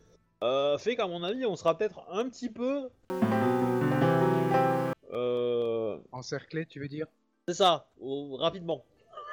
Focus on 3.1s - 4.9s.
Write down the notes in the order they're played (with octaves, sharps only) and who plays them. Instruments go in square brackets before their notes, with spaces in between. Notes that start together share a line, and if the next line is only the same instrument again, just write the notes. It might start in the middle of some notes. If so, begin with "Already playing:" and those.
Already playing: [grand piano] F#3 C4
[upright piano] A2
[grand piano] C4 G4
[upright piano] B2
[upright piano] B2 [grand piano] F#3
[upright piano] B2 D3
[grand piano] C4 G4
[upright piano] C3 E3
[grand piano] F#3
C4 G4